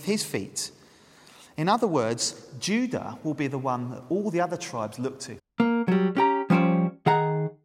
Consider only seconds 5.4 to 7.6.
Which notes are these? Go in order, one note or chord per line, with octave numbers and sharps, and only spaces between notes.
A#3
F#3 G3
C#4 G4 A#5
F3 G3 C#4 C5 D5
D#3 G#4 F#5 A#5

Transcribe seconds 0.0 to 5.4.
his feet. In other words, Judah will be the one that all the other tribes look to.